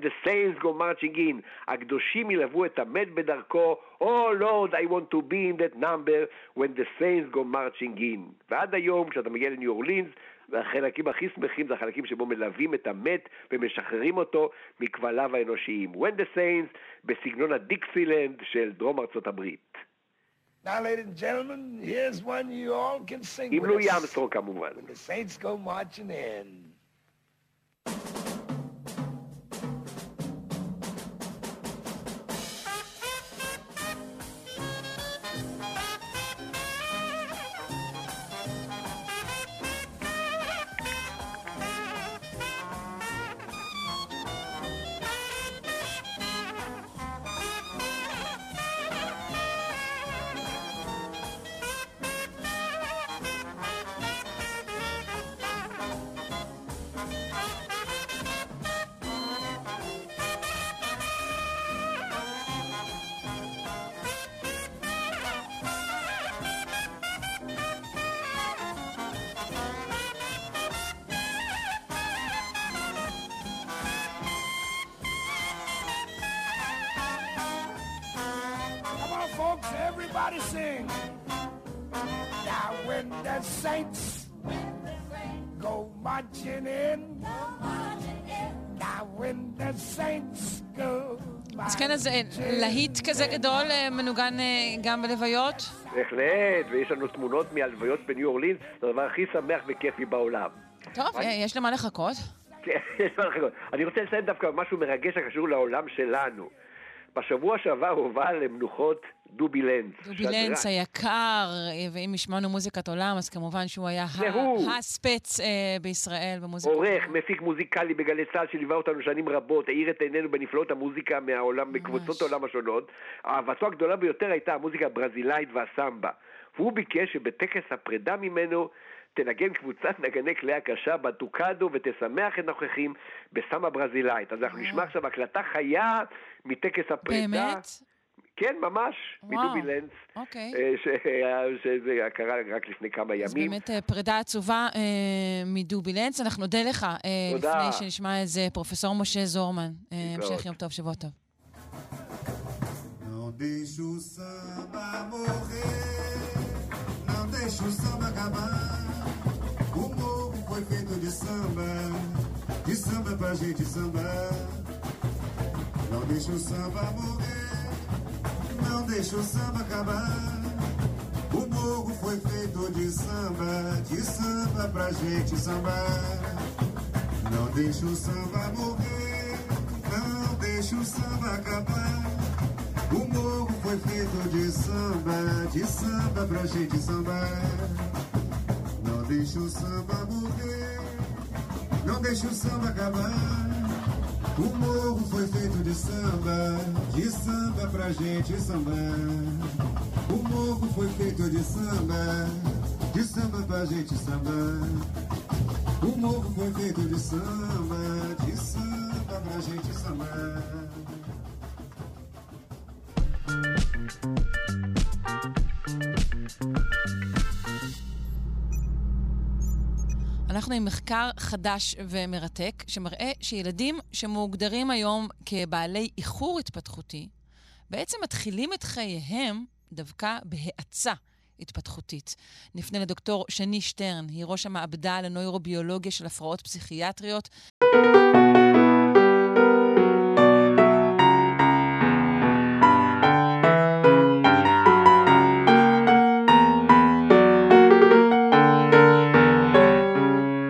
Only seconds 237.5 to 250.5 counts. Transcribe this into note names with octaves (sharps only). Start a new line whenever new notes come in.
B4
B3 A#4
A#4
G4
B2 F#4
F#4
B3 E4
G3 G4
B3 A#4
F#3
B2 D5
F#3 E5
C#2 A#5
C#2 A#5
E2
B2
G2 B5
D3 G5
E3 E5
C#3 B4
G2 G5
A#5
F#3 B5
B5
C#2 A#5
A#3 G5
A#3 F#5
E2 A#5
E2 B5
F#3 D5
A#3 F#4
G4
G4
A#3 A#4
F#5
D3 G5
D3 A#4
E2 A#4
G3 C#5
C#3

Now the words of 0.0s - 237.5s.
the Saints go marching in. הקדושים ילוו את המת בדרכו, Oh Lord, I want to be in that number when the saints go marching in. ועד היום, כשאתה מגיע לניו אורלינס, והחלקים הכי שמחים זה החלקים שבו מלווים את המת ומשחררים אותו מכבליו האנושיים. When the Saints בסגנון הדיקסילנד של דרום ארצות הברית. Now, ladies and gentlemen, here's one you all can sing עם with לואי כמובן. The saints go marching in. להיט כזה גדול אה, מנוגן אה, גם בלוויות? בהחלט, ויש לנו תמונות מהלוויות בניו אורלינס, זה הדבר הכי שמח וכיפי בעולם. טוב, אה, יש למה לחכות. כן, יש מה לחכות. אני רוצה לציין דווקא משהו מרגש הקשור לעולם שלנו. בשבוע שעבר הובא למנוחות דובי לנץ. דובי לנץ היקר, אה, ואם השמענו מוזיקת עולם, אז כמובן שהוא היה ה-. הספץ אה, בישראל במוזיקת עורך, מפיק מוזיקלי בגלי צה"ל שליווה אותנו שנים רבות, האיר את עינינו בנפלאות המוזיקה מהעולם, בקבוצות העולם השונות. אהבתו הגדולה ביותר הייתה המוזיקה הברזילאית והסמבה. והוא ביקש שבטקס הפרידה ממנו תנגן קבוצת נגני כלי הקשה בטוקדו ותשמח את הנוכחים בסמבה ברזילאית. אז אנחנו נשמע עכשיו הקלטה חיה מטקס הפרידה. באמת? כן, ממש, וואו. מדובי לנץ. אוקיי. אה, ש- שזה קרה רק לפני כמה אז ימים. באמת אה, פרידה עצובה אה, מדובי לנץ. אנחנו נודה לך אה, תודה. לפני שנשמע את זה, פרופסור משה זורמן. אה. המשך יום טוב, שבוע טוב. Não deixa o samba morrer, não deixa o samba acabar. Foi feito de samba, de samba pra gente sambar. Não deixa o samba morrer, não deixa o samba acabar. O morro foi feito de samba, de samba pra gente sambar. Não deixa o samba morrer, não deixa o samba acabar. O morro foi feito de samba, de samba pra gente sambar. Não deixa o samba morrer, não deixa o samba acabar. O morro foi feito de samba, de samba pra gente sambar. O morro foi feito de samba, de samba pra gente sambar. O morro foi feito de samba, de samba pra gente sambar. אנחנו עם מחקר חדש ומרתק, שמראה שילדים שמוגדרים היום כבעלי איחור התפתחותי, בעצם מתחילים את חייהם דווקא בהאצה התפתחותית. נפנה לדוקטור שני שטרן, היא ראש המעבדה לנוירוביולוגיה של הפרעות פסיכיאטריות